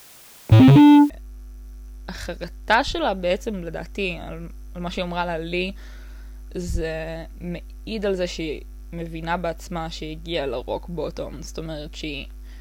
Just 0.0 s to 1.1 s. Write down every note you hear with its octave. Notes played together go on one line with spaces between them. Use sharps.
A2
C4
C#3
D4